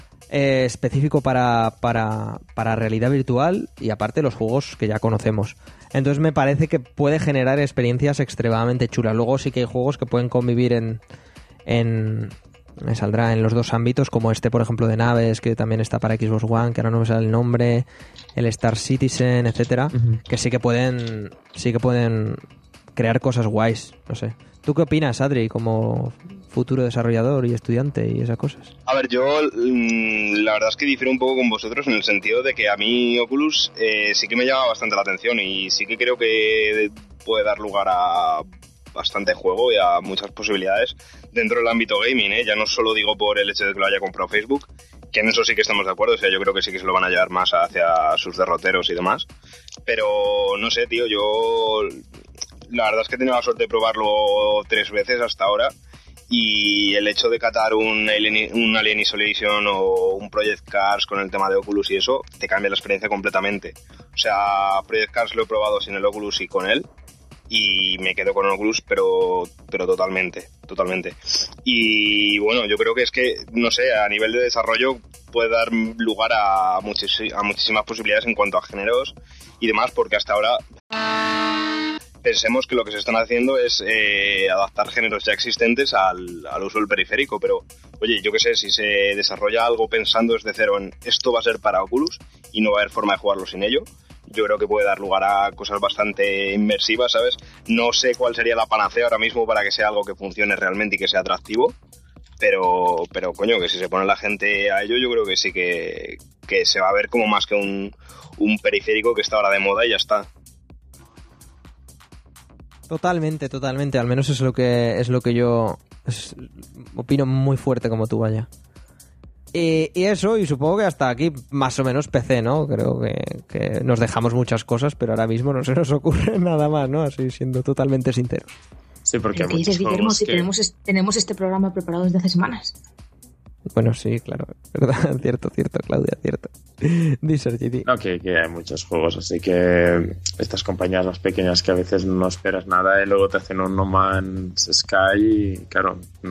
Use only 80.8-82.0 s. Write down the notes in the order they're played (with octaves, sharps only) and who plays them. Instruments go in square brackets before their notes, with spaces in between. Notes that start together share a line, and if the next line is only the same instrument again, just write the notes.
[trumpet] A3 [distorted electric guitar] D#4 A5